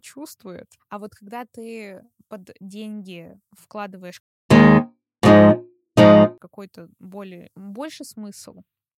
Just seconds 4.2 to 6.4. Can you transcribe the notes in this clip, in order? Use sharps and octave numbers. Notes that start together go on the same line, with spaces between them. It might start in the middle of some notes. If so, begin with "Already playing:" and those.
D#2 D#3 G#3
G#2 F3 G#3 D#4
G#2 F3 G#3 D#4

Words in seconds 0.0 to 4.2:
чувствует. А вот когда ты под деньги вкладываешь